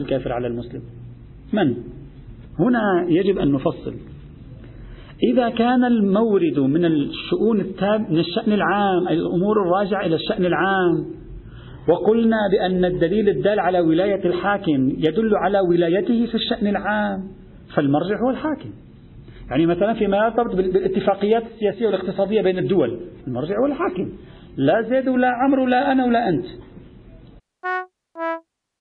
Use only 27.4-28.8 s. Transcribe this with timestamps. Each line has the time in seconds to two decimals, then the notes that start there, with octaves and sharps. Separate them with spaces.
27.64 F#4
28.18 E4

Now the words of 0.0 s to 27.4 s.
الكافر على المسلم؟ من؟ هنا يجب أن نفصل. إذا كان المورد من الشؤون التاب من الشأن العام الأمور الراجعة إلى الشأن العام وقلنا بأن الدليل الدال على ولاية الحاكم يدل على ولايته في الشأن العام فالمرجع هو الحاكم. يعني مثلا فيما يرتبط بالاتفاقيات السياسية والاقتصادية بين الدول المرجع هو الحاكم. لا زيد ولا عمرو لا أنا ولا أنت.